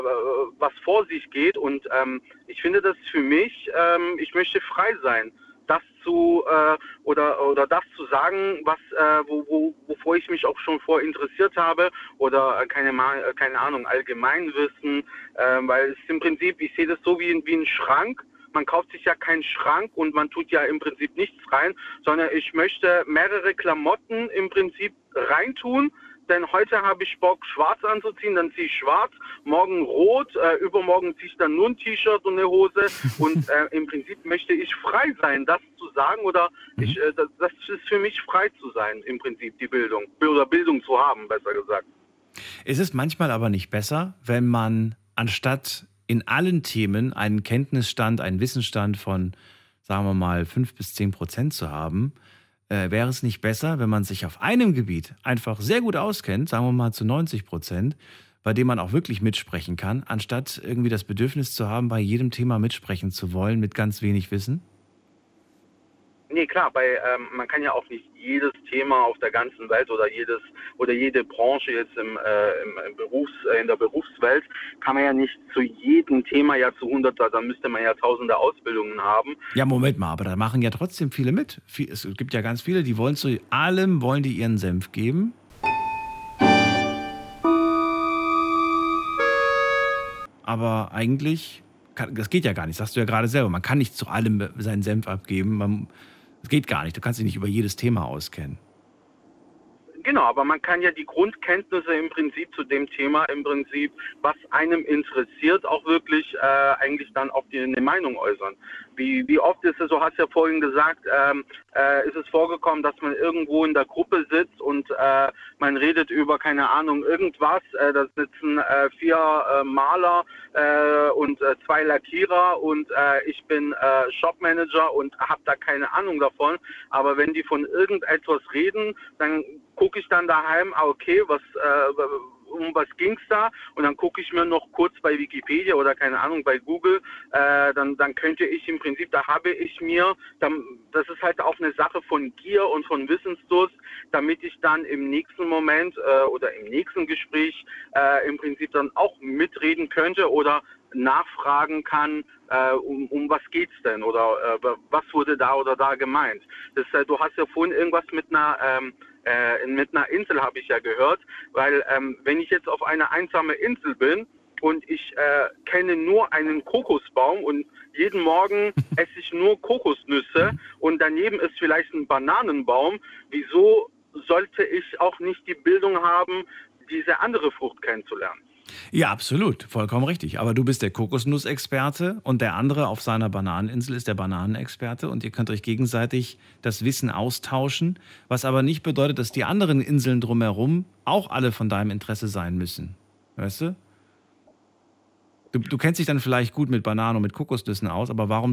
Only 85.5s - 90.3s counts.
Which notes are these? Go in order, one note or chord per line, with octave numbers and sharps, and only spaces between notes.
A5 D#7
F#2 A2 D4 D5 G5
E4 D6 D#6
A#4 C#5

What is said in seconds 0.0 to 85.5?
was vor sich geht. Und ähm, ich finde das für mich, ähm, ich möchte frei sein. das zu äh, oder oder das zu sagen, was äh, wo, wo, wovor ich mich auch schon vor interessiert habe oder äh, keine äh, keine Ahnung Allgemeinwissen, äh, weil es im Prinzip ich sehe das so wie wie ein Schrank. Man kauft sich ja keinen Schrank und man tut ja im Prinzip nichts rein, sondern ich möchte mehrere Klamotten im Prinzip reintun, denn heute habe ich Bock, schwarz anzuziehen, dann ziehe ich schwarz, morgen rot, äh, übermorgen ziehe ich dann nur ein T-Shirt und eine Hose und äh, im Prinzip möchte ich frei sein, das zu sagen oder mhm. ich, äh, das, das ist für mich frei zu sein, im Prinzip die Bildung oder Bildung zu haben, besser gesagt. Ist es manchmal aber nicht besser, wenn man anstatt in allen Themen einen Kenntnisstand, einen Wissensstand von, sagen wir mal, fünf bis zehn Prozent zu haben, äh, wäre es nicht besser, wenn man sich auf einem Gebiet einfach sehr gut auskennt, sagen wir mal zu 90 Prozent, bei dem man auch wirklich mitsprechen kann, anstatt irgendwie das Bedürfnis zu haben, bei jedem Thema mitsprechen zu wollen mit ganz wenig Wissen? Nee, klar, bei, ähm, man kann ja auch nicht jedes Thema auf der ganzen Welt oder jedes oder jede Branche jetzt im, äh, im, im Berufs, äh, in der Berufswelt kann man ja nicht zu jedem Thema ja zu 100, da müsste man ja tausende Ausbildungen haben. Ja, Moment mal, aber da machen ja trotzdem viele mit. Es gibt ja ganz viele, die wollen zu allem, wollen die ihren Senf geben,